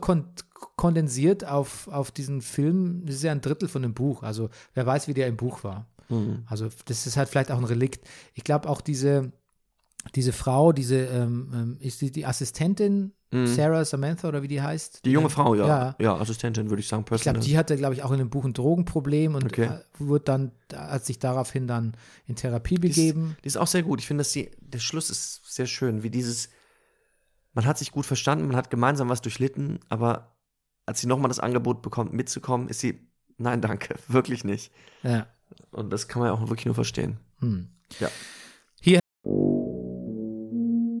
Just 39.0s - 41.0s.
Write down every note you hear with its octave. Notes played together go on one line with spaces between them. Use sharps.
G1
B1
A2
A#3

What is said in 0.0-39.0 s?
kon kondensiert auf, auf diesen Film, das ist ja ein Drittel von dem Buch. Also, wer weiß, wie der im Buch war. Also, das ist halt vielleicht auch ein Relikt. Ich glaube auch diese, diese Frau, diese, ähm, ähm, ist die, die Assistentin, Sarah Samantha oder wie die heißt? Die junge Frau, ja. Ja. Ja, Assistentin würde ich sagen, Ich glaube, Personal. die hatte, glaube ich, auch in dem Buch ein Drogenproblem und Okay. äh, wurde dann, hat sich daraufhin dann in Therapie Die ist- begeben. Die ist auch sehr gut. Ich finde, dass die, der Schluss ist sehr schön, wie dieses, man hat sich gut verstanden, man hat gemeinsam was durchlitten, aber als sie nochmal das Angebot bekommt, mitzukommen, ist sie, nein, danke, wirklich nicht. Ja. Und das kann man ja auch wirklich nur verstehen. Hm. Ja. Hier